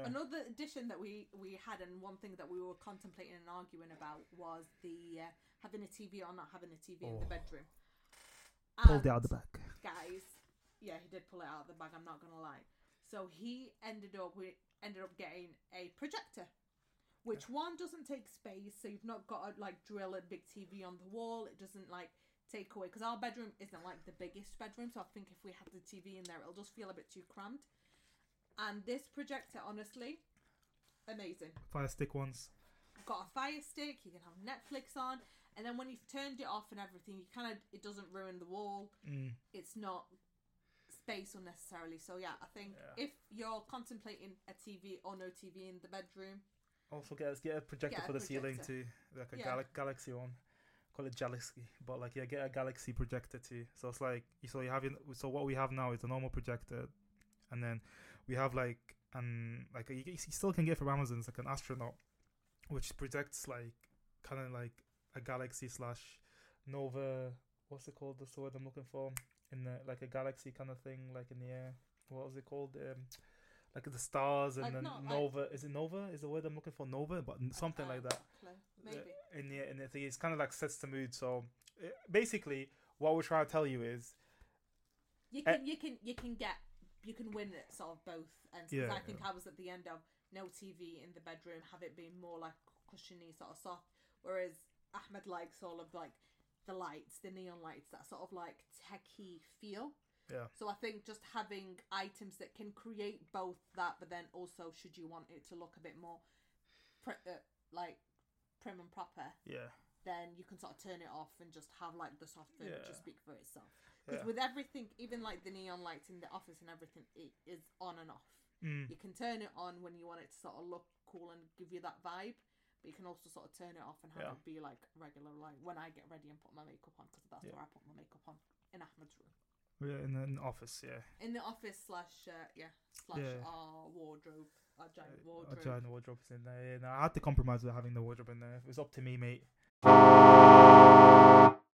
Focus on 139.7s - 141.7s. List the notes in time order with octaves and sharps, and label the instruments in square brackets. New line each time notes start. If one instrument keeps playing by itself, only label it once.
[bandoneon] G#2 C3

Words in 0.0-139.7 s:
Another addition that we we had, and one thing that we were contemplating and arguing about was the uh, having a TV or not having a TV in the Oh. bedroom. Pulled it And, out the back. guys. Yeah, he did pull it out of the bag. I'm not gonna lie. So he ended up we ended up getting a projector, which one doesn't take space, so you've not got to like drill a big TV on the wall. It doesn't like take away because our bedroom isn't like the biggest bedroom. So I think if we had the TV in there, it'll just feel a bit too cramped. And this projector, honestly, amazing Fire stick ones. got a fire stick you can have netflix on and then when you've turned it off and everything you kind of it doesn't ruin the wall Mm. it's not space unnecessarily so yeah i think Yeah. if you're contemplating a tv or no tv in the bedroom Also get get a projector Get a for the ceiling projector. too, like a Yeah. Gal- Galaxy one. Call it Galaxy, but like yeah, get a Galaxy projector too. So it's like so you have so what we have now is a normal projector, and then we have like and like you, you still can get from Amazon. It's like an astronaut, which projects like kind of like a Galaxy slash Nova. What's it called? That's the word I'm looking for. In the like a galaxy kind of thing, like in the air. What was it called? Um, like the stars and Like, then not like- Nova. Is it Nova? Is the word I'm looking for? Nova, but something Uh, like that. maybe the in the it's kind of like sets the mood. So it, basically, what we're trying to tell you is, you Uh, can you can you can get you can win at sort of both ends 'Cause Yeah, i think i was at the end of no tv in the bedroom have it being more like cushiony sort of soft whereas ahmed likes all of like the lights the neon lights that sort of like techie feel yeah, So I think just having items that can create both that, but then also should you want it to look a bit more, pr- uh, like prim and proper, yeah, then you can sort of turn it off and just have like the soft furniture Yeah. speak for itself. Because yeah. with everything, even like the neon lights in the office and everything, it is on and off. Mm. You can turn it on when you want it to sort of look cool and give you that vibe. But you can also sort of turn it off and have Yeah. it be like regular, like when I get ready and put my makeup on, because that's where I put my makeup on in Ahmed's room. Yeah, in an office, yeah. In the office slash uh, yeah slash Yeah. our wardrobe, our giant wardrobe. giant wardrobe is in there. Yeah, no, I had to compromise with having the wardrobe in there. It was up to me, mate.